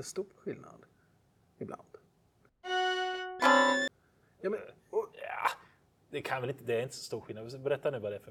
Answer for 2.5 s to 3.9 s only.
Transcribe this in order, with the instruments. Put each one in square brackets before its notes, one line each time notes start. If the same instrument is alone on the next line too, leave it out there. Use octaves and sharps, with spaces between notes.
[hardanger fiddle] F#4 F#5
[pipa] D3 C#4 B4 [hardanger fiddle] C4 C#5 [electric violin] A6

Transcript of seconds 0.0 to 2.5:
stor skillnad ibland.